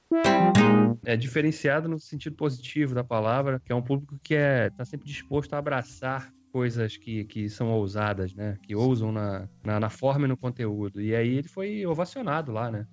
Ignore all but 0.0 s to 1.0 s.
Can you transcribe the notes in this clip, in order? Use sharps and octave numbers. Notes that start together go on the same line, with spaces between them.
E4
G3 C4
F3
A#2 G#3 D#4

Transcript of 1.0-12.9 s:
É diferenciado no sentido positivo da palavra, que é um público que é tá sempre disposto a abraçar coisas que, que são ousadas, né? Que ousam na, na, na forma e no conteúdo. E aí ele foi ovacionado lá, né?